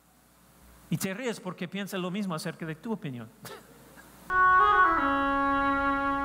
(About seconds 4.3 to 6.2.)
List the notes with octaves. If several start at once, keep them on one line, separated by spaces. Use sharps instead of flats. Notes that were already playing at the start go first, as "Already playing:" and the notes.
Already playing: F#4
G#4
F#4
E4
C#4